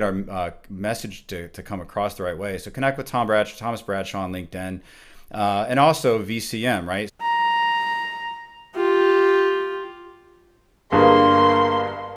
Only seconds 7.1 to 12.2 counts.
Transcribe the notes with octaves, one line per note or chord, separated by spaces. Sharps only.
A#5
F4 G4
G1 G2 A#3 G#4 C6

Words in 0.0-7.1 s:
our uh, message to, to come across the right way? So connect with tom bradshaw thomas bradshaw on linkedin uh, and also vcm right?